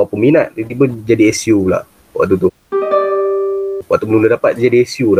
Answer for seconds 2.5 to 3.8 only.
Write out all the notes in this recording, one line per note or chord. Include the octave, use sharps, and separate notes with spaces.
G4
D#5
D5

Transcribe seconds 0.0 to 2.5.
berapa minat tiba-tiba jadi SU pula waktu tu